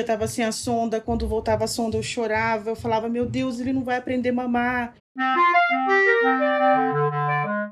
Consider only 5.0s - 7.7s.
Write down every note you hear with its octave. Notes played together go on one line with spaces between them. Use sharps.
C4
F4
F5
C4
G4
A#4
C4
D5
C4
D3
D3
D3
D5
G#3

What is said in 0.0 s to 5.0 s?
estava sem a sonda, quando voltava a sonda eu chorava, eu falava: "Meu Deus, ele não vai aprender a mamar.